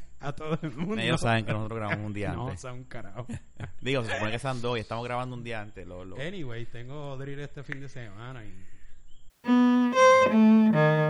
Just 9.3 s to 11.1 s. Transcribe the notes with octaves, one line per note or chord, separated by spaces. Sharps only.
B3
C5
A3
D#3